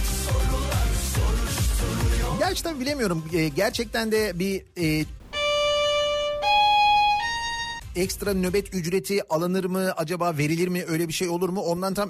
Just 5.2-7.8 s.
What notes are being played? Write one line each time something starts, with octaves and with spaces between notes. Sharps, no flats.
D5
G#5
A#5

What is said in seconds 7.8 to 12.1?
ekstra nöbet ücreti alınır mı acaba verilir mi öyle bir şey olur mu ondan tam